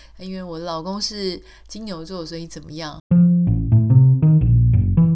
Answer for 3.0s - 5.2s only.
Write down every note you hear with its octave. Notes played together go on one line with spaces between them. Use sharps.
F3
A1
A2
C3
D#3
A#1
F#1
E3